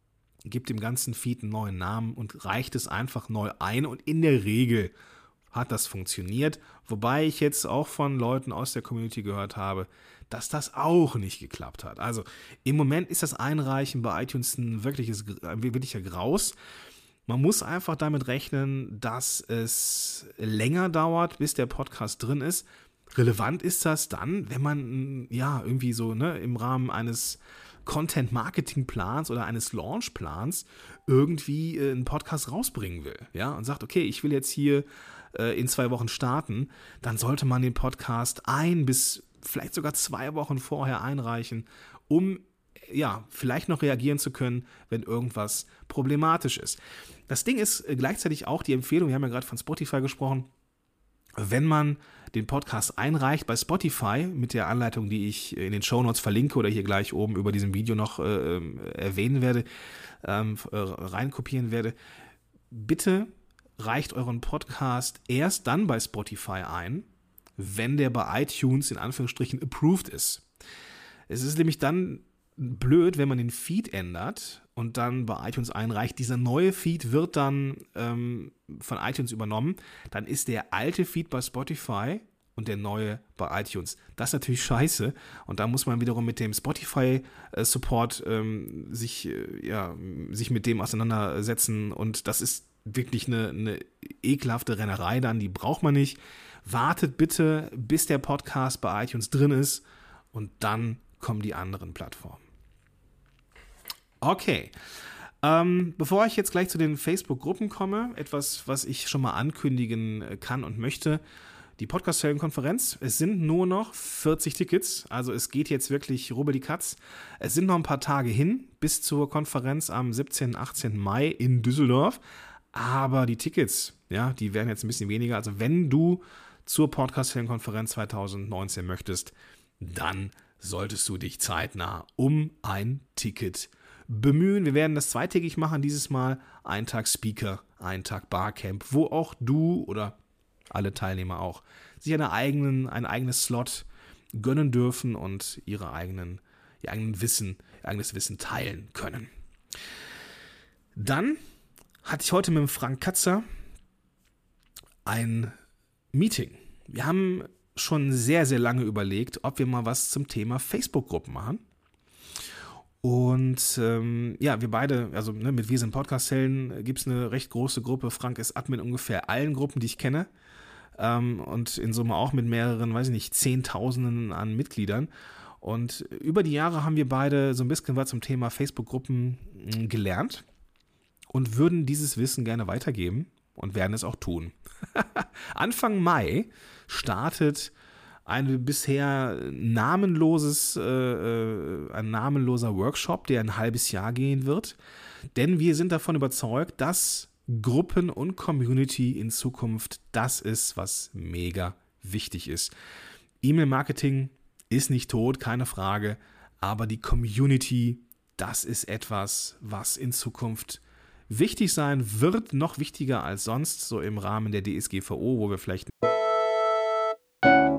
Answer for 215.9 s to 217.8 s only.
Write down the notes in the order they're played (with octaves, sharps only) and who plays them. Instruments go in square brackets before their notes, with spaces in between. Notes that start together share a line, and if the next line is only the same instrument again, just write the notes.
[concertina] A4 E5 [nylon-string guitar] B4
[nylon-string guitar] D2 C#4 E4 [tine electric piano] F#5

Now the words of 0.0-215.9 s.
gibt dem ganzen Feed einen neuen Namen und reicht es einfach neu ein und in der Regel hat das funktioniert. Wobei ich jetzt auch von Leuten aus der Community gehört habe, dass das auch nicht geklappt hat. Also im Moment ist das Einreichen bei iTunes ein wirkliches, ein wirklicher Graus. Man muss einfach damit rechnen, dass es länger dauert, bis der Podcast drin ist. Relevant ist das dann, wenn man ja irgendwie so ne, im Rahmen eines Content-Marketing-Plans oder eines Launch-Plans irgendwie äh, einen Podcast rausbringen will, ja, und sagt, okay, ich will jetzt hier äh, in zwei Wochen starten, dann sollte man den Podcast ein bis vielleicht sogar zwei Wochen vorher einreichen, um ja, vielleicht noch reagieren zu können, wenn irgendwas problematisch ist. Das Ding ist äh, gleichzeitig auch die Empfehlung, wir haben ja gerade von Spotify gesprochen, wenn man den Podcast einreicht bei Spotify mit der Anleitung, die ich in den Show Notes verlinke oder hier gleich oben über diesem Video noch äh, ähm, erwähnen werde, ähm, äh, reinkopieren werde, bitte reicht euren Podcast erst dann bei Spotify ein, wenn der bei iTunes in Anführungsstrichen approved ist. Es ist nämlich dann blöd, wenn man den Feed ändert und dann bei iTunes einreicht. Dieser neue Feed wird dann ähm, von iTunes übernommen. Dann ist der alte Feed bei Spotify und der neue bei iTunes. Das ist natürlich scheiße. Und da muss man wiederum mit dem Spotify-Support ähm, sich, äh, ja, sich mit dem auseinandersetzen. Und das ist wirklich eine, eine ekelhafte Rennerei dann. Die braucht man nicht. Wartet bitte, bis der Podcast bei iTunes drin ist und dann kommen die anderen Plattformen. Okay. Ähm, bevor ich jetzt gleich zu den Facebook-Gruppen komme, etwas, was ich schon mal ankündigen äh, kann und möchte. Die Podcast-Konferenz. Es sind nur noch 40 Tickets. Also es geht jetzt wirklich rubbel die Katz. Es sind noch ein paar Tage hin bis zur Konferenz am 17. 18. Mai in Düsseldorf. Aber die Tickets, ja, die werden jetzt ein bisschen weniger. Also wenn du zur Podcast-Konferenz 2019 möchtest, dann solltest du dich zeitnah um ein Ticket bemühen. Wir werden das zweitägig machen, dieses Mal ein Tag Speaker, ein Tag Barcamp, wo auch du oder alle Teilnehmer auch sich eine eigenen, ein eigenes Slot gönnen dürfen und ihre eigenen, ihr eigenen Wissen, ihr eigenes Wissen teilen können. Dann hatte ich heute mit Frank Katzer ein Meeting. Wir haben schon sehr, sehr lange überlegt, ob wir mal was zum Thema Facebook-Gruppen machen. Und ähm, ja, wir beide, also ne, mit Wir sind Podcast-Helden gibt es eine recht große Gruppe. Frank ist Admin ungefähr allen Gruppen, die ich kenne. Ähm, und in Summe auch mit mehreren, weiß ich nicht, Zehntausenden an Mitgliedern. Und über die Jahre haben wir beide so ein bisschen was zum Thema Facebook-Gruppen hm, gelernt und würden dieses Wissen gerne weitergeben und werden es auch tun. Anfang Mai startet ein bisher namenloses, äh, äh, ein namenloser Workshop, der ein halbes Jahr gehen wird. Denn wir sind davon überzeugt, dass Gruppen und Community in Zukunft das ist, was mega wichtig ist. E-Mail-Marketing ist nicht tot, keine Frage, aber die Community, das ist etwas, was in Zukunft wichtig sein wird, noch wichtiger als sonst, so im Rahmen der DSGVO, wo wir vielleicht